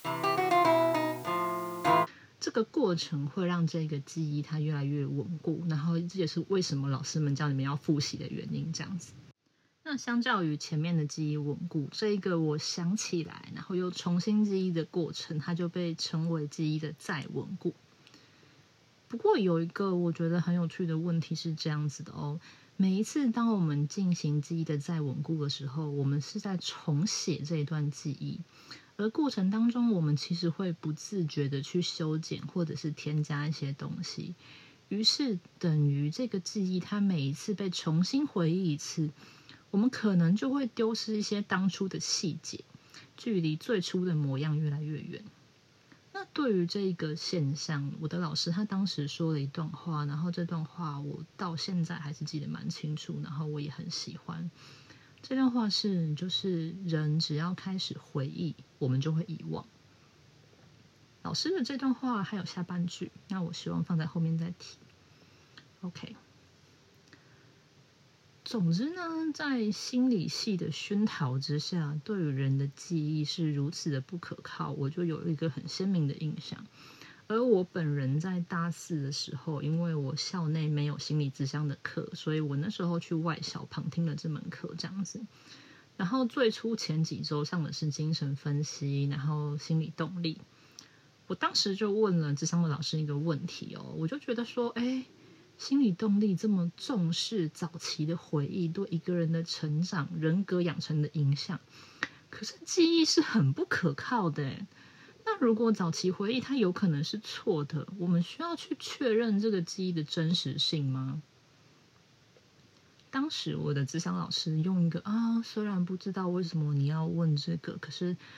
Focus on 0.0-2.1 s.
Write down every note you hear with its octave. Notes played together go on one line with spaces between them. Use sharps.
C3 E3
G4
F#4
F4
B2 E4
D#4
A2 F3
A2 E3 F4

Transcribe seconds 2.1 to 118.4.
这个过程会让这个记忆它越来越稳固，然后这也是为什么老师们叫你们要复习的原因，这样子。那相较于前面的记忆稳固，这一个我想起来，然后又重新记忆的过程，它就被称为记忆的再稳固。不过有一个我觉得很有趣的问题是这样子的哦：每一次当我们进行记忆的再稳固的时候，我们是在重写这一段记忆，而过程当中我们其实会不自觉的去修剪或者是添加一些东西，于是等于这个记忆它每一次被重新回忆一次。我们可能就会丢失一些当初的细节，距离最初的模样越来越远。那对于这个现象，我的老师他当时说了一段话，然后这段话我到现在还是记得蛮清楚，然后我也很喜欢。这段话是：就是人只要开始回忆，我们就会遗忘。老师的这段话还有下半句，那我希望放在后面再提。OK。总之呢，在心理系的熏陶之下，对于人的记忆是如此的不可靠，我就有一个很鲜明的印象。而我本人在大四的时候，因为我校内没有心理咨商的课，所以我那时候去外校旁听了这门课，这样子。然后最初前几周上的是精神分析，然后心理动力。我当时就问了智商的老师一个问题哦，我就觉得说，哎。心理动力这么重视早期的回忆对一个人的成长、人格养成的影响，可是记忆是很不可靠的。那如果早期回忆它有可能是错的，我们需要去确认这个记忆的真实性吗？当时我的智商老师用一个啊，虽然不知道为什么你要问这个，可是